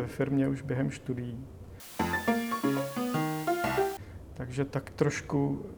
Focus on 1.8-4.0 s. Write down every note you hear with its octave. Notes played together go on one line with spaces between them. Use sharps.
F2
A6
A#3
C#6
C#3
C#5
B3
D#3
F4
C2
G4